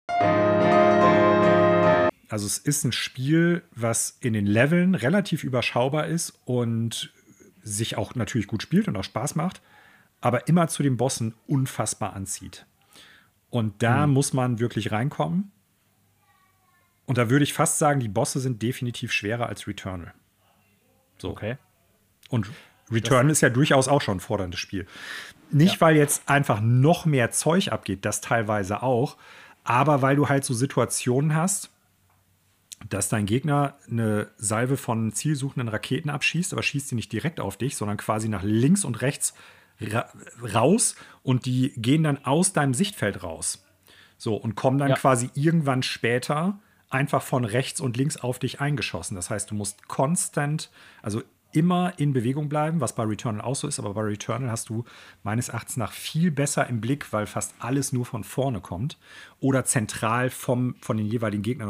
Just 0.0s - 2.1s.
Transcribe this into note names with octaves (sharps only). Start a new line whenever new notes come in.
F5
G#2 F3 D#5
G#2 F3 F5
D#5
C5
D#5
G#2 F3 C5
G#2 F3 D#5
F2 F3 D#5